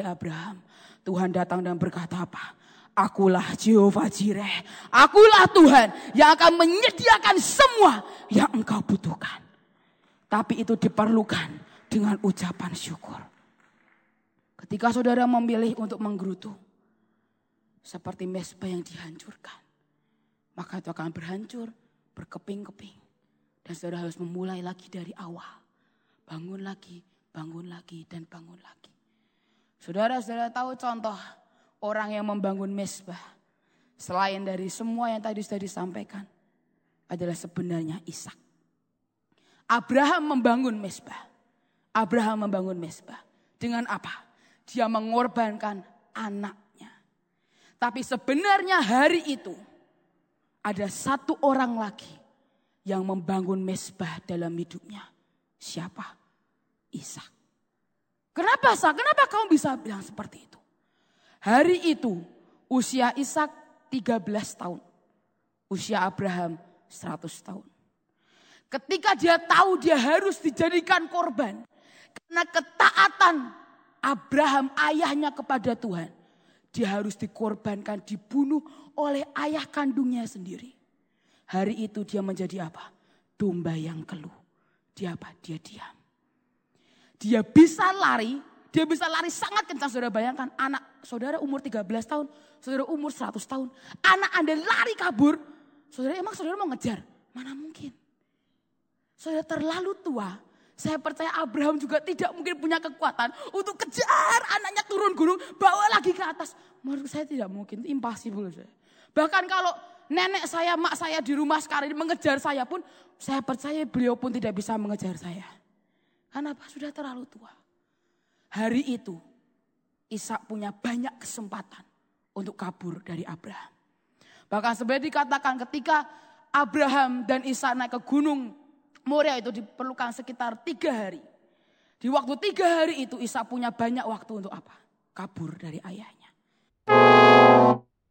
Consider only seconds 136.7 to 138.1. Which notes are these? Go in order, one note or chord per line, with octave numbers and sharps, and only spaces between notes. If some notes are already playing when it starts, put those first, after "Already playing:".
B2 A3 C4 G#4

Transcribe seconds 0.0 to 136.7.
Abraham. Tuhan datang dan berkata apa? Akulah Jehovah Jireh. Akulah Tuhan yang akan menyediakan semua yang engkau butuhkan. Tapi itu diperlukan dengan ucapan syukur. Ketika saudara memilih untuk menggerutu. Seperti mesbah yang dihancurkan. Maka itu akan berhancur, berkeping-keping. Dan saudara harus memulai lagi dari awal. Bangun lagi, bangun lagi, dan bangun lagi. Saudara-saudara tahu contoh orang yang membangun mesbah. Selain dari semua yang tadi sudah disampaikan. Adalah sebenarnya Ishak. Abraham membangun mesbah. Abraham membangun mesbah. Dengan apa? Dia mengorbankan anaknya. Tapi sebenarnya hari itu ada satu orang lagi yang membangun mesbah dalam hidupnya. Siapa? Ishak. Kenapa Sa? Kenapa kamu bisa bilang seperti itu? Hari itu usia Ishak 13 tahun. Usia Abraham 100 tahun. Ketika dia tahu dia harus dijadikan korban. Karena ketaatan Abraham ayahnya kepada Tuhan. Dia harus dikorbankan, dibunuh oleh ayah kandungnya sendiri. Hari itu dia menjadi apa? Domba yang keluh. Dia apa? Dia diam. Dia bisa lari, dia bisa lari sangat kencang. Saudara bayangkan anak saudara umur 13 tahun, saudara umur 100 tahun. Anak Anda lari kabur. Saudara emang saudara mau ngejar? Mana mungkin. Saudara terlalu tua. Saya percaya Abraham juga tidak mungkin punya kekuatan untuk kejar anaknya turun gunung, bawa lagi ke atas. Menurut saya tidak mungkin, impossible. Saya. Bahkan kalau nenek saya, mak saya di rumah sekarang ini mengejar saya pun, saya percaya beliau pun tidak bisa mengejar saya. Karena apa? Sudah terlalu tua. Hari itu, Ishak punya banyak kesempatan untuk kabur dari Abraham. Bahkan sebenarnya dikatakan ketika Abraham dan Ishak naik ke gunung Moria itu diperlukan sekitar tiga hari. Di waktu tiga hari itu Isa punya banyak waktu untuk apa? Kabur dari ayahnya.